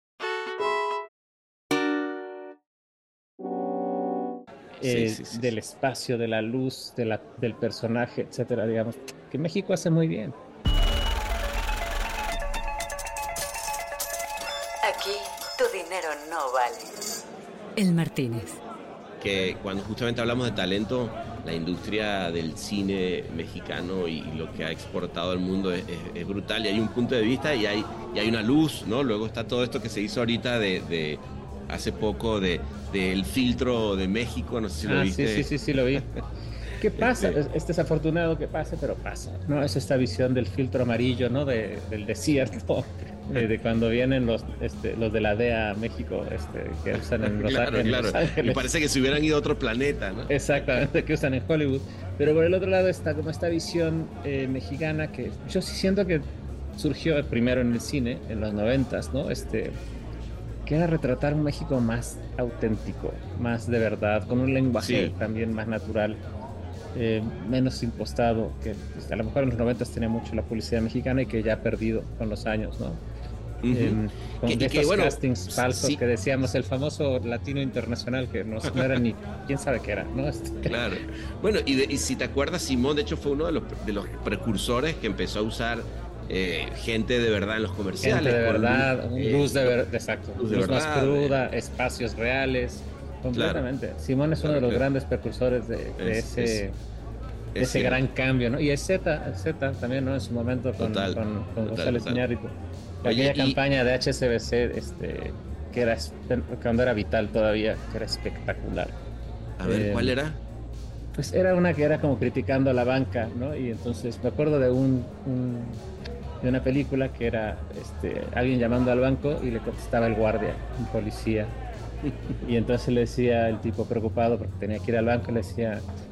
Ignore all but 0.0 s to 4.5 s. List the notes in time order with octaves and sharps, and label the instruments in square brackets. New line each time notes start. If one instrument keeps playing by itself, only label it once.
[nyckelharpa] F#4 A4
[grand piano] G#4 C6 [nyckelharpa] E5 [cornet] B5
[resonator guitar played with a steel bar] D4 F#4 A#4
[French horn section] F#3 B3 C#4 D4 F#4 G4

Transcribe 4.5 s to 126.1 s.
eh, Sí, sí, sí, del espacio, de la luz, de la, del personaje, etcétera, digamos, que México hace muy bien. Aquí tu dinero no vale. El Martínez. que cuando justamente hablamos de talento, la industria del cine mexicano y lo que ha exportado al mundo es, es- es brutal y hay un punto de vista y hay, y hay una luz, ¿no? Luego está todo esto que se hizo ahorita de, de hace poco de del filtro de México, no sé si lo Ah, viste. sí, sí, sí, sí, lo vi. ¿Qué pasa? Este- Es, es desafortunado que pase, pero pasa. ¿no? Es esta visión del filtro amarillo, ¿no? De, del desierto, de, de cuando vienen los, este, los de la DEA a México, este, que usan en Los, claro, en claro. Los Ángeles. Me parece que se hubieran ido a otro planeta, ¿no? Exactamente, que usan en Hollywood. Pero por el otro lado está como esta visión eh, mexicana que yo sí siento que surgió primero en el cine, en los noventas, ¿no? Este, que era retratar un México más auténtico, más de verdad, con un lenguaje Sí. también más natural, eh, menos impostado, que pues, a lo mejor en los noventas tenía mucho la publicidad mexicana y que ya ha perdido con los años, ¿no? Ujú. Em, con Que- y que, estos bueno, castings falsos sí. que decíamos, el famoso latino internacional, que no, no era ni quién sabe qué era, ¿no? Claro. Bueno, y, de- y si te acuerdas, Simón, de hecho, fue uno de los, de los precursores que empezó a usar eh, gente de verdad en los comerciales. Gente de verdad, luz, un eh, luz de verdad, exacto, luz de luz más cruda, espacios reales, completamente. Simón es Claro, uno de los claro. grandes precursores de, de Es- ese, es- de es ese gran cambio, ¿no? Y es Z, Z también, ¿no? En su momento con, Total, con, con total, González. Iñárritu. Aquella y- campaña de HSBC, este, que era cuando era vital todavía, que era espectacular. A ver, Eh, ¿cuál era? Pues era una que era como criticando a la banca, ¿no? Y entonces me acuerdo de un, un- de una película que era este, alguien llamando al banco y le contestaba el guardia, un policía. Y entonces le decía el tipo preocupado porque tenía que ir al banco, le decía,